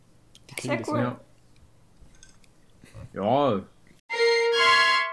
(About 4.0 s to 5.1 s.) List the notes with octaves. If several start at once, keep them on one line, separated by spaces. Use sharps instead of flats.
A#4 C7
E5 C6 C#6 F6 G#6